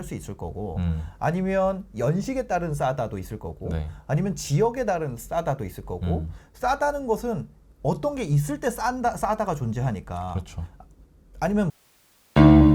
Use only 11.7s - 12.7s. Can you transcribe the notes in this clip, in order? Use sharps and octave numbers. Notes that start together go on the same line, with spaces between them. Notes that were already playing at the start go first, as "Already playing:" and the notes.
D2 D#4